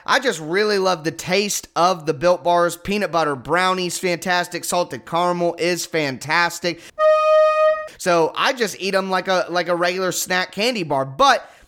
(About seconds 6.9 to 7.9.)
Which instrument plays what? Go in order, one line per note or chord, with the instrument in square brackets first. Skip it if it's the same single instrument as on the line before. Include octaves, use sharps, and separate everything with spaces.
[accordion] D#5